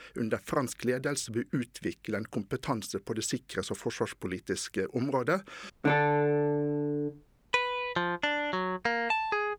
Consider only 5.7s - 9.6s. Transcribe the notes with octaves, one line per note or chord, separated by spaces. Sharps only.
D3 D4 A4
B4
F3
D4
F#3
A#3
A5
G#4